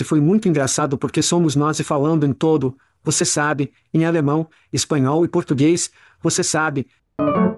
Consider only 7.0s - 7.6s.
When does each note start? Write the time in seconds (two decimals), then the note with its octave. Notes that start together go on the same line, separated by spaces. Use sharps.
7.19 D3 D#5
7.27 D5
7.35 F#3 A3 C#5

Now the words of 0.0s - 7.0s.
foi muito engraçado porque somos nós e falando em todo, você sabe, em alemão, espanhol e português, você sabe,